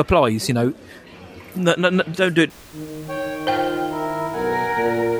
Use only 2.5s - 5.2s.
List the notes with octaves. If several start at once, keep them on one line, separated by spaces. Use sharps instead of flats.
D#3
D#3 C#5 G5
F4 C5 G5
E4 A#4
B1 A#4 F#5 G#5
A#2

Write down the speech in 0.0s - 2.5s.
applies. You know, no, no, no, don't do it